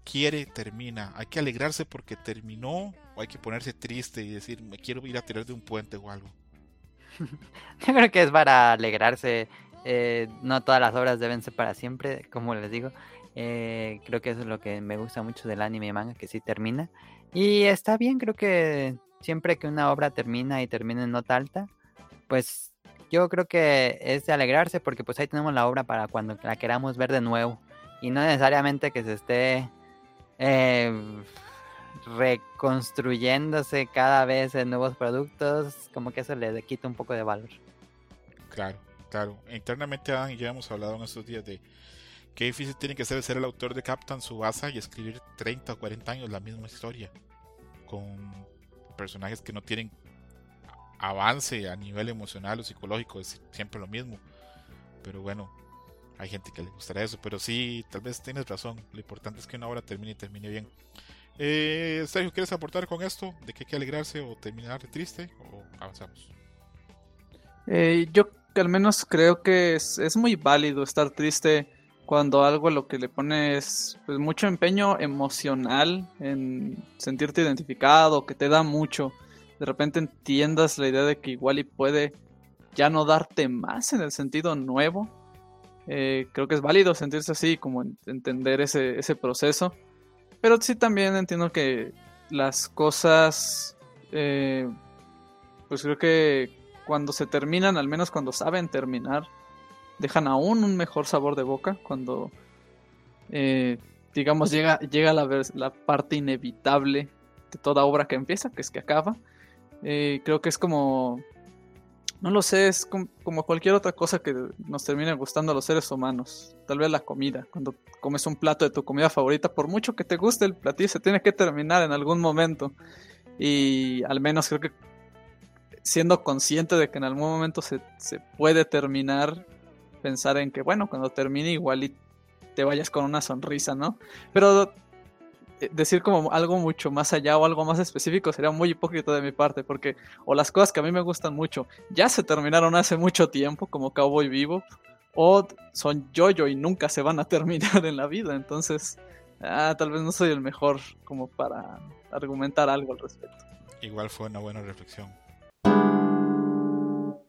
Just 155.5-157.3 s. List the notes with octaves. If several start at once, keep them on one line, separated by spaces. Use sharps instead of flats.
D3 G3 G#3 B3 D4 E4